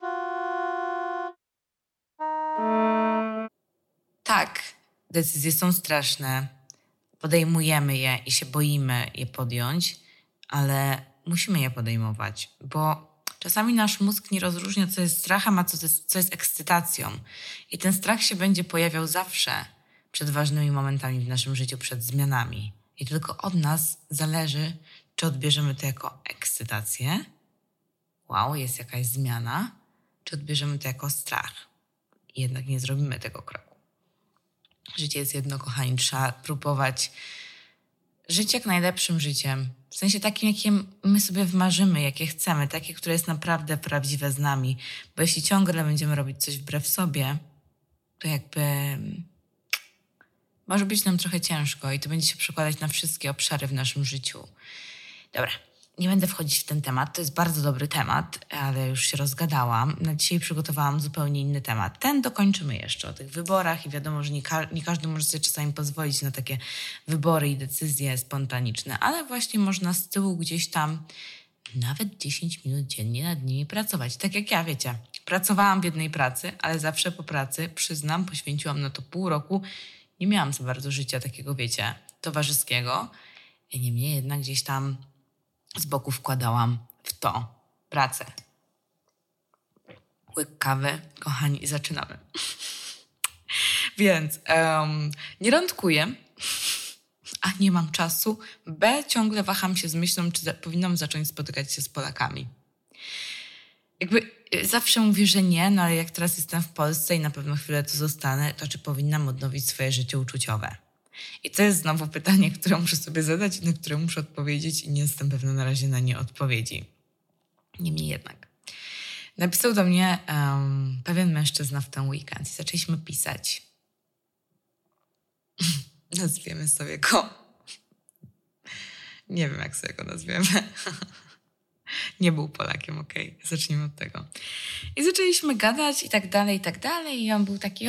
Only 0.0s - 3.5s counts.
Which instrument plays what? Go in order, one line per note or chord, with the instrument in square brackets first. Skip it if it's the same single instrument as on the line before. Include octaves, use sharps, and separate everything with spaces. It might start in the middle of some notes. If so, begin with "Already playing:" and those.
[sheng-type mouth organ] F4 F#4
[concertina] D#4
[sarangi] A3